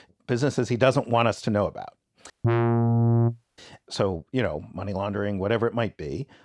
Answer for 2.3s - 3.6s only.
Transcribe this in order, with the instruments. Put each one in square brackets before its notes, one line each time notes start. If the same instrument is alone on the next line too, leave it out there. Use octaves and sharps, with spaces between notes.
[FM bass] A#2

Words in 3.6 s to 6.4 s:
So, you know, money laundering, whatever it might be.